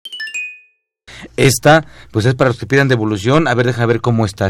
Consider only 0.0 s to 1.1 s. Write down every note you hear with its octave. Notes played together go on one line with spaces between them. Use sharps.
G7
F#7
A6
F7
D#7